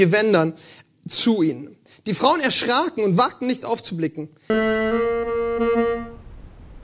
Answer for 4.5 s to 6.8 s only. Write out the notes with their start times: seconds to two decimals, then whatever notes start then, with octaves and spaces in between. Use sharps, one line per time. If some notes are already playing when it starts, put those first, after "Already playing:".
Already playing: A3
4.91 A#3
5.25 A#3
5.59 A#3
5.76 A#3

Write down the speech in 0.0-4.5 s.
Gewändern zu ihnen. Die Frauen erschraken und wagten nicht aufzublicken.